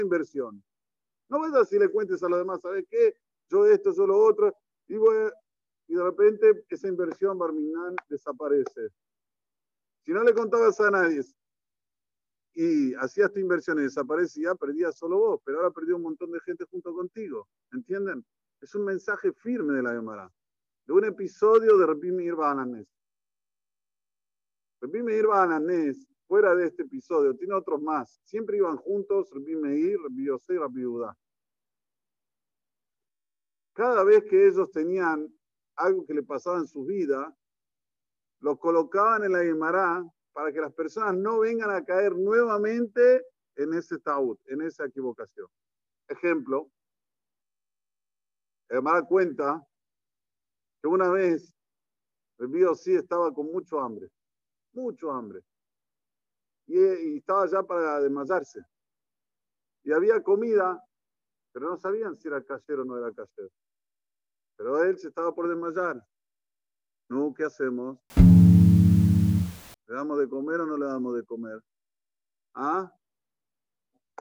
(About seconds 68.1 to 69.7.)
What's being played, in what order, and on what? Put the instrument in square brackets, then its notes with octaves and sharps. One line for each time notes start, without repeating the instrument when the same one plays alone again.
[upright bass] F2 G#2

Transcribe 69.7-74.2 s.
¿Le damos de comer o no le damos de comer? ¿Ah?